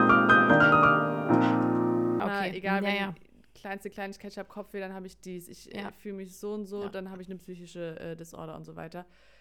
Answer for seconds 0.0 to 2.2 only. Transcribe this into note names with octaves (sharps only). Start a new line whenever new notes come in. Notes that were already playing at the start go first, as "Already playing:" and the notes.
Already playing: A#2 G#3 C4 D#4 D#6 G6
D6 F6
D#6 G6
D#3 A#3 D4 G6
F6
D#6
D6 F6
A#2 F3 C4 D#4